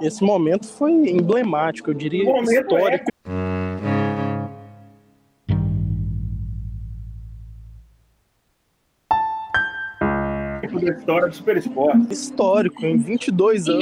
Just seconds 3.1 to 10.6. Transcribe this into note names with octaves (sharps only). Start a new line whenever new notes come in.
F#2
G#2 C#3
A1 G2 D#3 G3
A5
G6
C#2